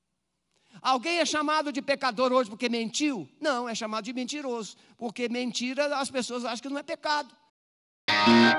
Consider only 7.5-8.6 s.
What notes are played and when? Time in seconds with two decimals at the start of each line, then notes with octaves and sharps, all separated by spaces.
8.09 G#2 D#4
8.26 A#2 C4 E4 F#4
8.43 F#5 G5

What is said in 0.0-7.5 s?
Alguém é chamado de pecador hoje porque mentiu? Não, é chamado de mentiroso. Porque mentira as pessoas acham que não é pecado.